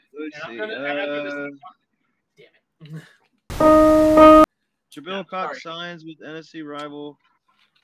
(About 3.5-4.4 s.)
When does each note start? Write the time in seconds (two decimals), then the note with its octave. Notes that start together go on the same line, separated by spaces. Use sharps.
3.60 D#4
4.17 D#4